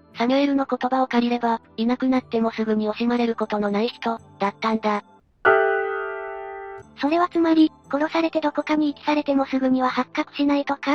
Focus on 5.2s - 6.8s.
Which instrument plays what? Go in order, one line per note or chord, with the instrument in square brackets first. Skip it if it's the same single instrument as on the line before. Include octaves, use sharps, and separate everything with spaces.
[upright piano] G4 A4 E5 D#6 F6 F#6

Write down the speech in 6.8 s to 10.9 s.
それはつまり、殺されてどこかに遺棄されてもすぐには発覚しないとか？